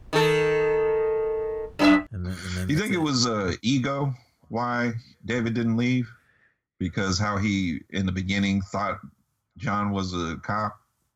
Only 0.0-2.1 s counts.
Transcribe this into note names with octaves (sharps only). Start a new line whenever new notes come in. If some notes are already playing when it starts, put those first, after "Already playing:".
D#3 A4
F#2 E4 E5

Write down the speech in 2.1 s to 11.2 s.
and then and then You think it was uh, ego why David didn't leave? Because how he in the beginning thought John was a cop.